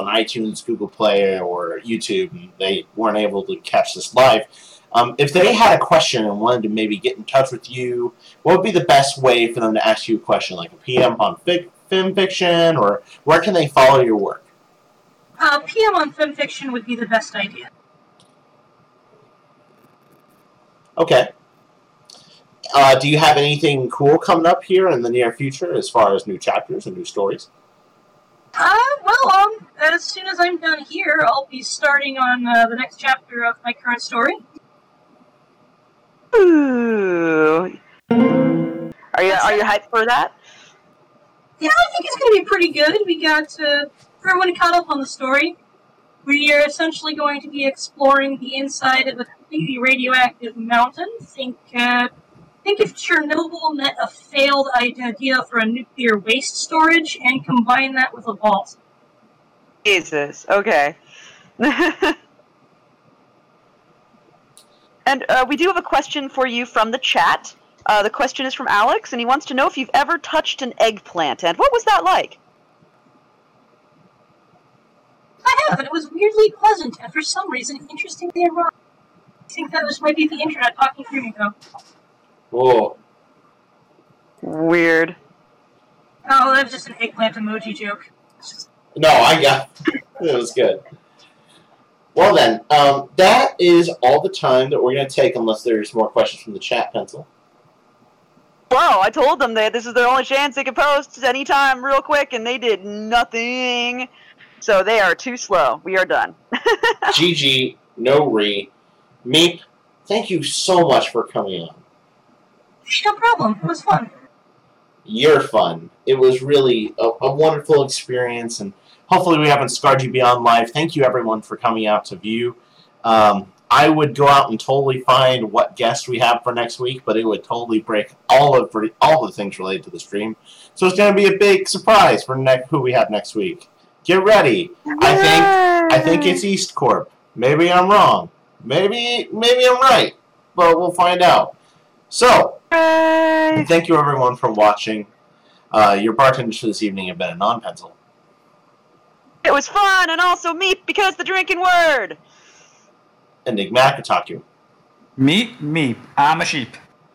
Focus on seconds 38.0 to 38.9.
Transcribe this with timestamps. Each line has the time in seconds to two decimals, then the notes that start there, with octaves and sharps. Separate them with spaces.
38.11 A#3
38.20 C4
38.29 E3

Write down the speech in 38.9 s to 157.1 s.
are you are you hyped for that? Yeah, I think it's going to be pretty good. We got, uh, for everyone caught up on the story, we are essentially going to be exploring the inside of a completely radioactive mountain. Think, uh, think if Chernobyl met a failed idea for a nuclear waste storage and combine that with a vault. Jesus. Okay. and uh, we do have a question for you from the chat. Uh, the question is from Alex, and he wants to know if you've ever touched an eggplant, and what was that like? I have, and it was weirdly pleasant, and for some reason, interestingly erotic. I think that was might be the internet talking through me, though. Oh, Weird. Oh, that was just an eggplant emoji joke. It's just- no, I got it. was good. Well, then, um, that is all the time that we're going to take unless there's more questions from the chat pencil. Well, I told them that this is their only chance they could post anytime real quick, and they did nothing. So they are too slow. We are done. GG, no re. Meep, thank you so much for coming on. No problem. It was fun. You're fun. It was really a, a wonderful experience, and hopefully we haven't scarred you beyond life. Thank you, everyone, for coming out to view. Um, I would go out and totally find what guest we have for next week, but it would totally break all of all the things related to the stream. So it's going to be a big surprise for ne- who we have next week. Get ready. I think I think it's East Corp. Maybe I'm wrong. Maybe maybe I'm right. But we'll find out. So, Hooray! thank you everyone for watching. Uh, your bartenders for this evening have been a non-pencil. It was fun and also meat because the drinking word. Enigmatic Otaku. Meep, meep. I'm a sheep.